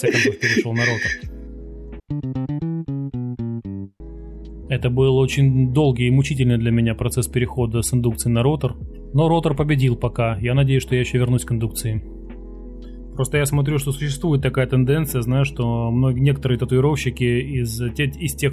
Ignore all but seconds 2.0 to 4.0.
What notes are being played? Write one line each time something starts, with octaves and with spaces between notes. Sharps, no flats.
D3
C3
C3
D3
E3
C#3
B2
A#2
G2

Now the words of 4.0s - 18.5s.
Это был очень долгий и мучительный для меня процесс перехода с индукции на ротор. Но ротор победил пока. Я надеюсь, что я еще вернусь к индукции. Просто я смотрю, что существует такая тенденция, знаю, что многие, некоторые татуировщики из, из тех,